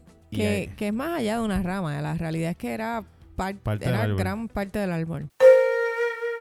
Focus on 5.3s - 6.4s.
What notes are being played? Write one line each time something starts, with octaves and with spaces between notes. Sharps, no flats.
A#4 C5